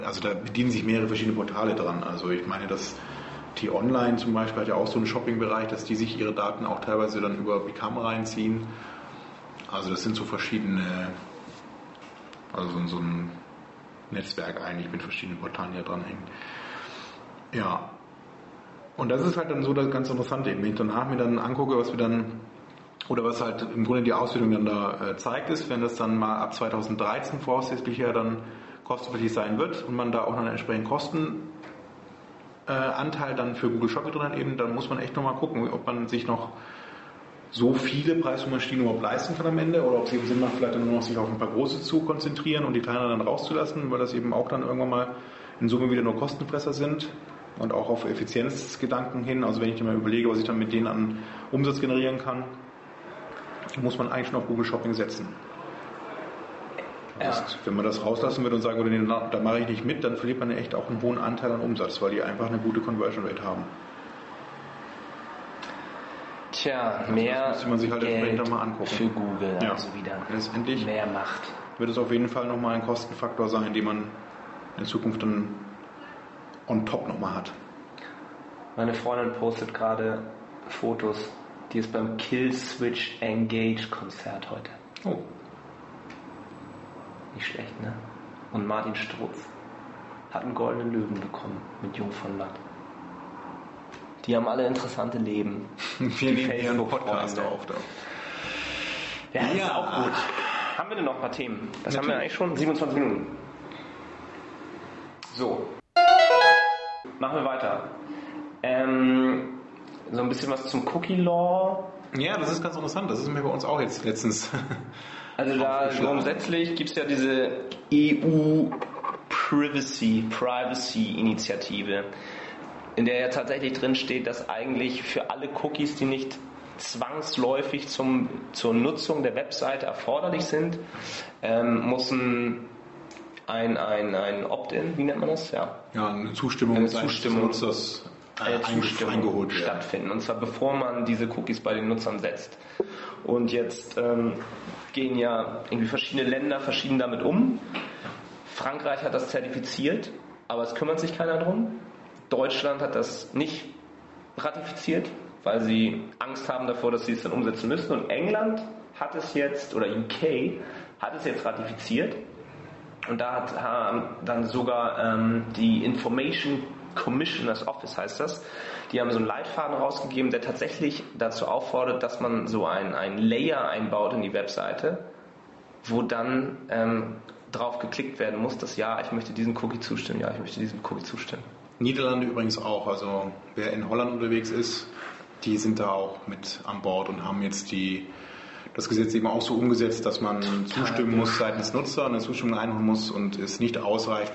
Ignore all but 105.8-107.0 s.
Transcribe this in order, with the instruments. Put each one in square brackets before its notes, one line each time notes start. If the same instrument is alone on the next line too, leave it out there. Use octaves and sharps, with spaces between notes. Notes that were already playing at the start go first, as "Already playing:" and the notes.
[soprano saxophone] F5
F#5
E5
B4
G#5